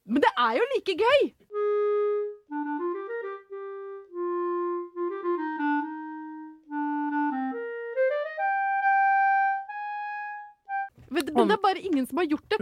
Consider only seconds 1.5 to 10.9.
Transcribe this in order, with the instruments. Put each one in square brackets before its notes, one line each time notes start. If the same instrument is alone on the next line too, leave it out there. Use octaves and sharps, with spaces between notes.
[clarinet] G#4
D4
D4
F4
G4
A#4
G4
G4
F4
F4
G4
F4
D#4
D4
D#4
D4
D4
C4
A#4
C5
D5
D#5
G5
G5
G#5
G5